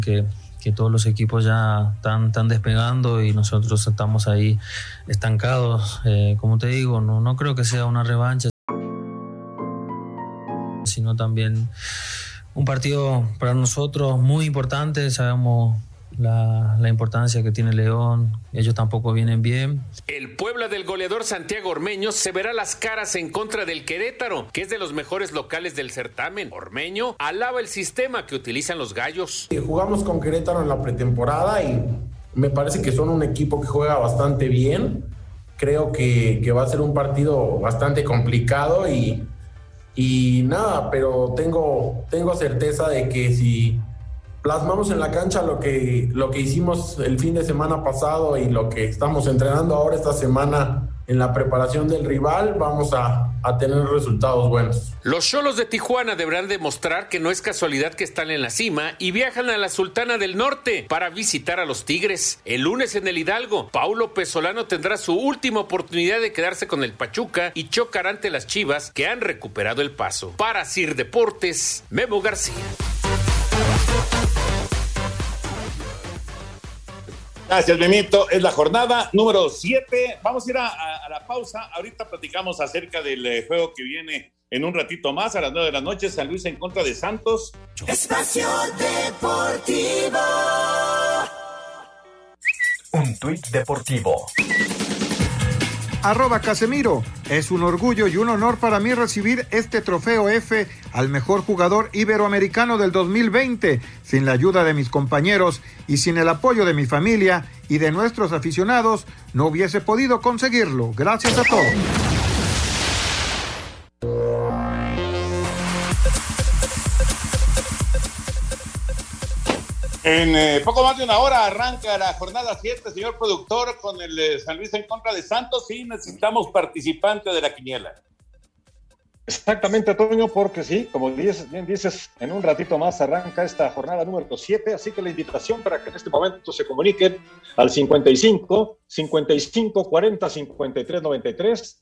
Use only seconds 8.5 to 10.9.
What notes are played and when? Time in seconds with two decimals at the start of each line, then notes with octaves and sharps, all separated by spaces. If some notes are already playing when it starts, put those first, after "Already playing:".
8.69 A#2 F3 A3 C4 C#6
9.58 A#2 F3 A3 C4 C6
9.89 B5
10.18 A#5
10.48 A#2 F3 A3 C4 G#5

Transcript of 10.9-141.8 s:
sino también un partido para nosotros muy importante. Sabemos la, la, importancia que tiene León. Ellos tampoco vienen bien. El Puebla del goleador Santiago Ormeño se verá las caras en contra del Querétaro, que es de los mejores locales del certamen. Ormeño alaba el sistema que utilizan los gallos. Jugamos con Querétaro en la pretemporada y me parece que son un equipo que juega bastante bien. Creo que, que va a ser un partido bastante complicado y, y nada, pero tengo, tengo certeza de que si plasmamos en la cancha lo que, lo que hicimos el fin de semana pasado y lo que estamos entrenando ahora esta semana en la preparación del rival, vamos a, tener resultados buenos. Los Cholos de Tijuana deberán demostrar que no es casualidad que están en la cima y viajan a la Sultana del Norte para visitar a los Tigres. El lunes en el Hidalgo, Paulo Pesolano tendrá su última oportunidad de quedarse con el Pachuca y chocar ante las Chivas que han recuperado el paso. Para Sir Deportes, Memo García. Gracias, Benito. Es la jornada número 7. Vamos a ir a, la pausa. Ahorita platicamos acerca del eh, juego que viene en un ratito más, a las 9 de la noche. San Luis en contra de Santos. Espacio Deportivo. Un tuit deportivo arroba Casemiro. Es un orgullo y un honor para mí recibir este trofeo F al mejor jugador iberoamericano del 2020. Sin la ayuda de mis compañeros y sin el apoyo de mi familia y de nuestros aficionados, no hubiese podido conseguirlo. Gracias a todos. En eh, poco más de una hora arranca la jornada 7, señor productor, con el eh, San Luis en contra de Santos y necesitamos participante de la quiniela. Exactamente, Toño, porque sí, como bien dices, en un ratito más arranca esta jornada número 7, así que la invitación para que en este momento se comuniquen al 55 55 40 53 93